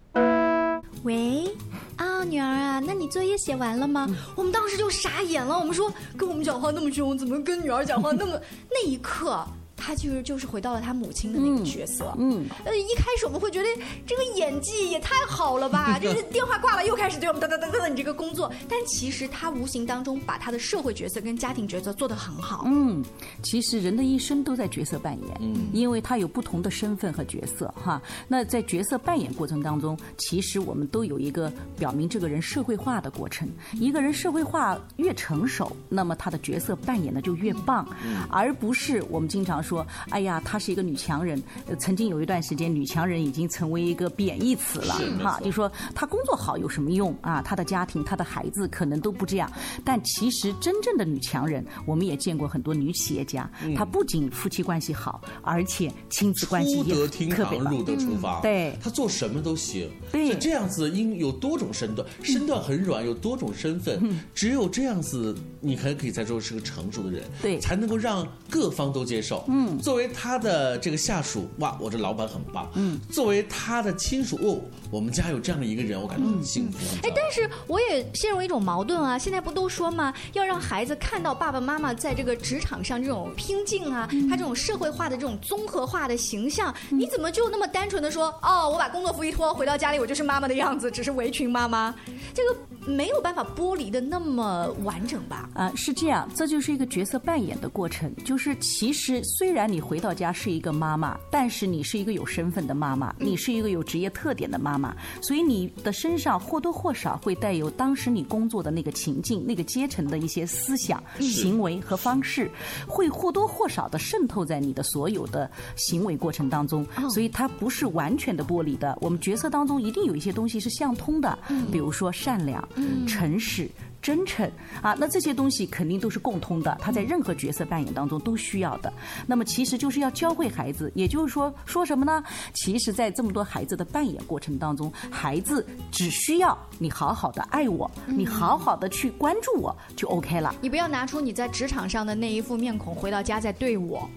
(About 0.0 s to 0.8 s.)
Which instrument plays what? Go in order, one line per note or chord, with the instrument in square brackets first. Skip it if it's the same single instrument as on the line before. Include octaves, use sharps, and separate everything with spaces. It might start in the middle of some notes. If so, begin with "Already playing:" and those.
[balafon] A#3 B4 [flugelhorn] E4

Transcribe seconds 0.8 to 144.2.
喂，啊，女儿啊，那你作业写完了吗？我们当时就傻眼了，我们说跟我们讲话那么凶，怎么跟女儿讲话那么？那一刻。他就是就是回到了他母亲的那个角色。嗯，呃，一开始我们会觉得这个演技也太好了吧，就 是电话挂了又开始对我们哒哒哒哒你这个工作。但其实他无形当中把他的社会角色跟家庭角色做得很好。嗯，其实人的一生都在角色扮演，嗯，因为他有不同的身份和角色哈。那在角色扮演过程当中，其实我们都有一个表明这个人社会化的过程。一个人社会化越成熟，那么他的角色扮演的就越棒，而不是我们经常说。说，哎呀，她是一个女强人。呃曾经有一段时间，女强人已经成为一个贬义词了哈就说她工作好有什么用啊？她的家庭、她的孩子可能都不这样。但其实真正的女强人，我们也见过很多女企业家，嗯她不仅夫妻关系好，而且亲子关系也出得厅堂，特别棒入得厨房。嗯对，她做什么都行。对是这样子，应有多种身段，身段很软，有多种身份。嗯只有这样子，你才可以才说是个成熟的人，对才能够让各方都接受。嗯作为他的这个下属，哇，我这老板很棒。嗯，作为他的亲属，哦，我们家有这样的一个人，我感觉很幸福。哎，但是我也陷入一种矛盾啊！现在不都说吗？要让孩子看到爸爸妈妈在这个职场上这种拼劲啊，他这种社会化的这种综合化的形象，你怎么就那么单纯的说哦，我把工作服一脱，回到家里我就是妈妈的样子，只是围裙妈妈？这个没有办法剥离的那么完整吧？啊，是这样，这就是一个角色扮演的过程。就是其实虽然你回到家是一个妈妈，但是你是一个有身份的妈妈，你是一个有职业特点的妈妈，所以你的身上或多或少会带有当时你工作的那个情境、那个阶层的一些思想、行为和方式，会或多或少的渗透在你的所有的行为过程当中。所以它不是完全的剥离的。我们角色当中一定有一些东西是相通的，比如说善良、诚实。真诚啊，那这些东西肯定都是共通的，他在任何角色扮演当中都需要的。那么其实就是要教会孩子，也就是说说什么呢？其实，在这么多孩子的扮演过程当中，孩子只需要你好好的爱我，你好好的去关注我，就 OK 了。你不要拿出你在职场上的那一副面孔，回到家再对我。